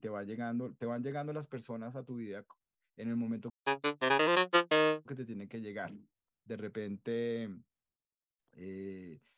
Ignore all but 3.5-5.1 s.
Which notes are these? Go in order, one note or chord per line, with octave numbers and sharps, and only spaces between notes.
C#3
D3
C3
C#3
D#3
F3
F#3
F3
D#3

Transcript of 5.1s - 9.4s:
que te tienen que llegar. De repente, eh,